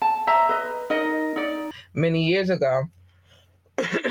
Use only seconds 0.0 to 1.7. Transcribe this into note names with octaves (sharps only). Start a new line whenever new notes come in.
A5
C5 D#5 E5 A#5
B4 D#5
D#4 A#4 D#5
D#4 D5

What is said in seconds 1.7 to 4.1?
Many years ago,